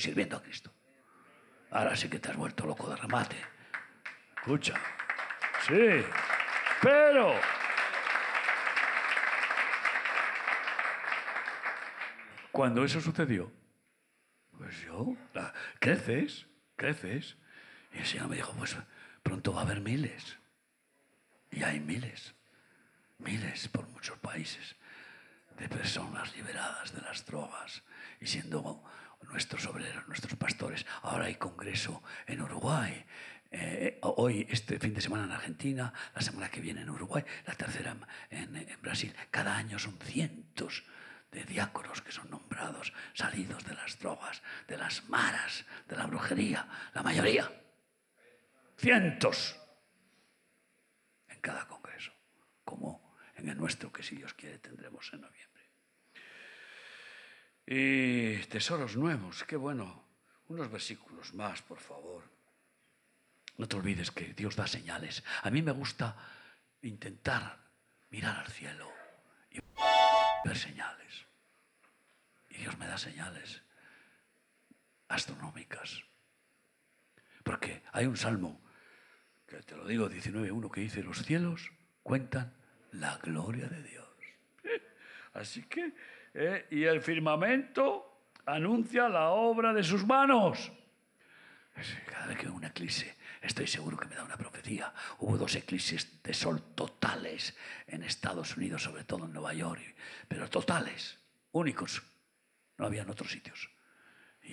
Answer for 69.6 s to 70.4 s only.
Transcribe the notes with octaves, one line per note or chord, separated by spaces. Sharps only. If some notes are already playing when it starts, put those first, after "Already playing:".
E5 F#5 A5 C#6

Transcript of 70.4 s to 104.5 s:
ver señales. Y Dios me da señales astronómicas. Porque hay un salmo, que te lo digo, 19.1, que dice, los cielos cuentan la gloria de Dios. Así que, eh, y el firmamento anuncia la obra de sus manos. Cada vez que veo una eclipse, estoy seguro que me da una profecía. Hubo dos eclipses de sol totales en Estados Unidos, sobre todo en Nueva York, pero totales, únicos. No había en otros sitios. Y